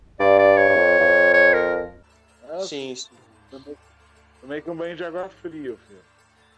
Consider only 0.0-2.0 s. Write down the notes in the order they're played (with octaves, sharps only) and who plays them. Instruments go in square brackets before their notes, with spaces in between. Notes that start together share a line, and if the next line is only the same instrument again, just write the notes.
[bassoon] G2 [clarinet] D5
[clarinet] D5
C#5
[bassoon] G2
F2
E2
F2
[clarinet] C#5
A#4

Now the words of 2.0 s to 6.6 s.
sim, sim. Tomei, com um banho de água fria, filho.